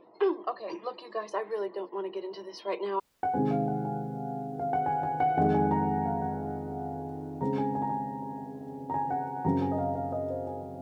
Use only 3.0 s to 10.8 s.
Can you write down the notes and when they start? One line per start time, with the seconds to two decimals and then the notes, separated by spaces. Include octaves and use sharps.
3.23 F#5
3.34 C3 D#3 G#3 C4 G#5
3.51 F5
3.68 F#5
3.85 G#5
4.59 F5
4.73 F#5
4.86 G#5
5.03 G#5
5.20 F#5
5.37 F2 D#3 G#3 F#5
5.54 G#5
5.71 A#5
6.05 F5
6.22 F#5
7.41 C#3 G#3 C4 A#5
7.58 G#5
7.75 G#5
7.82 A#5
7.89 G#5
8.90 A#5
8.94 G#5
9.11 F#5
9.45 F#2 C#3 F#3 C4 A#5
9.62 G#5
9.72 D#5
9.78 F5
9.95 F5
10.12 D#5
10.30 C5
10.47 G#5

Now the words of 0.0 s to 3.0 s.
Okay, look, you guys, I really don't want to get into this right now.